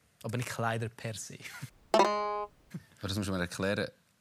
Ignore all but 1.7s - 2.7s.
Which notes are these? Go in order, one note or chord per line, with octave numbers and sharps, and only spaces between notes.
A3
G3
G#3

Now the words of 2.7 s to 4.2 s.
das musst du mir erklären.